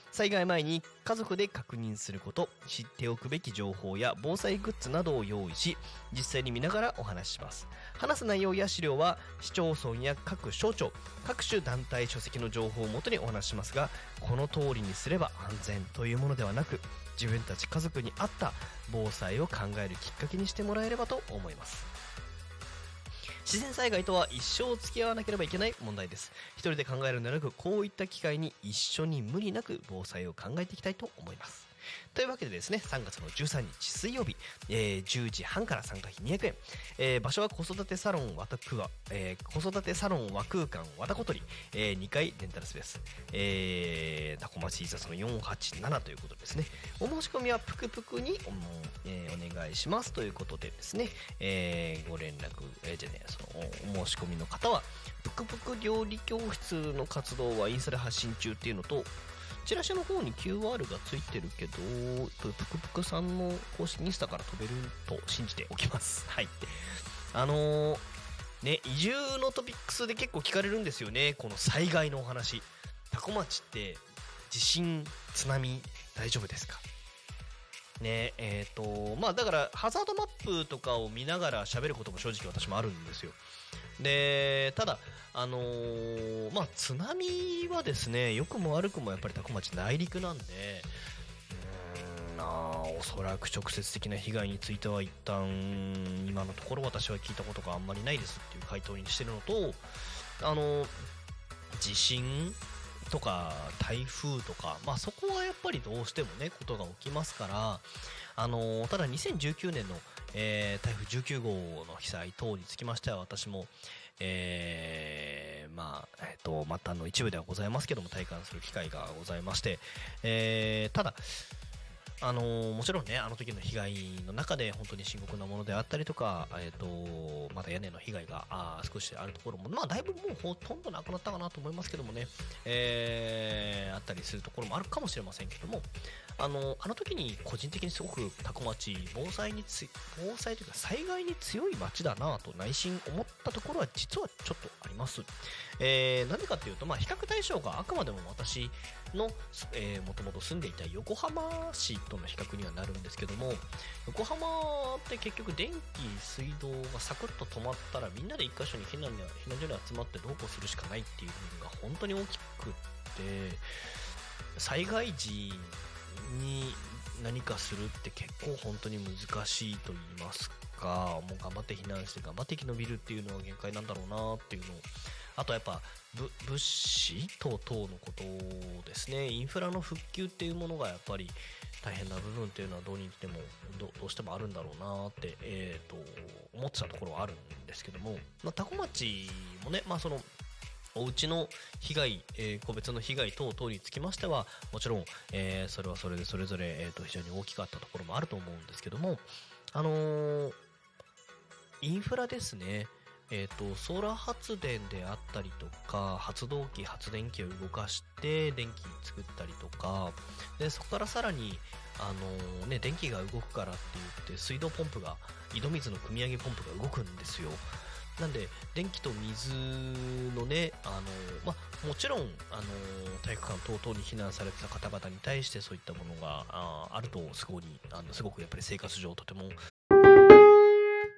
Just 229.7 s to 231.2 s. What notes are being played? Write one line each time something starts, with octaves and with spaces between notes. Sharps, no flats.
G4
G4
G4
G#4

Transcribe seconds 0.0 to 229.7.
災害前に家族で確認すること、知っておくべき情報や防災グッズなどを用意し、実際に見ながらお話しします。話す内容や資料は市町村や各省庁、各種団体書籍の情報をもとにお話ししますが、この通りにすれば安全というものではなく、自分たち家族に合った防災を考えるきっかけにしてもらえればと思います。自然災害とは一生付き合わなければいけない問題です。一人で考えるのではなく、こういった機会に一緒に無理なく防災を考えていきたいと思います。というわけでですね、3月の13日水曜日、えー10時半から参加費200円、えー場所は子育てサロン和田区は、えー子育てサロン和空間和田小鳥、えー2階レンタルスペース、えー、タコ町イザその487ということですね。お申し込みはぷくぷくにお,、えーお願いします。ということでですね、えーご連絡、えーじゃねそのお申し込みの方は、ぷくぷく料理教室の活動はインスタで発信中っていうのと、チラシの方に QR がついてるけど、ぷくぷくさんの公式インスタから飛べると信じておきます。はい。あのーね、移住のトピックスで結構聞かれるんですよね、この災害のお話。タコ町って地震、津波大丈夫ですか？ねえっ、とまあだからハザードマップとかを見ながら喋ることも正直私もあるんですよでただあのーまあ津波はですね良くも悪くもやっぱり多古町内陸なんでうーんまあおそらく直接的な被害については一旦今のところ私は聞いたことがあんまりないですっていう回答にしてるのとあの地震とか台風とか、まあ、そこはやっぱりどうしてもねことが起きますから あのただ2019年の、えー台風19号の被災等につきましては私も、えーまあえっと末端の一部ではございますけども体感する機会がございまして、えーただあのーもちろんね、あの時の被害の中で本当に深刻なものであったりとか、えっ、と、まだ屋根の被害があ少しあるところも、まあだいぶもうほとんどなくなったかなと思いますけどもね、えーあったりするところもあるかもしれませんけども、あのあの時に個人的にすごく多古町、防災につ、防災というか災害に強い町だなと内心思ったところは実はちょっとあります。えー、なんでかっていうと、まあ比較対象があくまでも私の、えー、もともと住んでいた横浜市との比較にはなるんですけども横浜って結局電気水道がサクッと止まったらみんなで一箇所に避難避難所に集まってどうこうするしかないっていう部分が本当に大きくって災害時に何かするって結構本当に難しいと言いますかもう頑張って避難して頑張って生き延びるっていうのは限界なんだろうなっていうのをあとやっぱ物資等々のことですね。インフラの復旧っていうものがやっぱり大変な部分っていうのはどうにしてもどうしてもあるんだろうなって、えー、と思ってたところはあるんですけども、まあ、多古町もね、まあ、そのお家の被害、えー個別の被害等々につきましてはもちろん、えーそれはそれでそれぞれ、えー、と非常に大きかったところもあると思うんですけども。あのーインフラですね。えー、とソーラー発電であったりとか発動機発電機を動かして電気作ったりとかでそこからさらに、あのね、電気が動くからって言って水道ポンプが井戸水の汲み上げポンプが動くんですよ。なんで電気と水のね、あのま、もちろん、あの体育館等々に避難されてた方々に対してそういったものがああるとすごいあのすごくやっぱり生活上とても